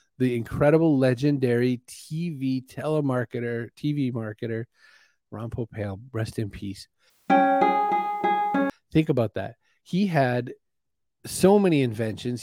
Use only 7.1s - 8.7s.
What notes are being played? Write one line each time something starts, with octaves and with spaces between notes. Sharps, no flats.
C#4 G5
G#4
G#4
G#4
C#4